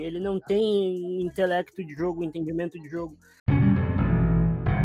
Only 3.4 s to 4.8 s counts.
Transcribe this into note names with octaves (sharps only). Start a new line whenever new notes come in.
B2 D3 C4 C#4
G2 G3
F2
A1 B2
G1 C3